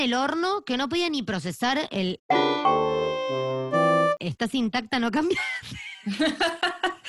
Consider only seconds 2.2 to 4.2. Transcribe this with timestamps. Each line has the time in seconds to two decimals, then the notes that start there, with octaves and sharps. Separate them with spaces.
2.30 C#3 D4 F4 G4 A#4 B4 F#5
2.65 D#2 A4 C5 G5 C#6
3.29 C3
3.72 E3 F3 C4 D5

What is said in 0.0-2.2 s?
el horno que no podía ni procesar el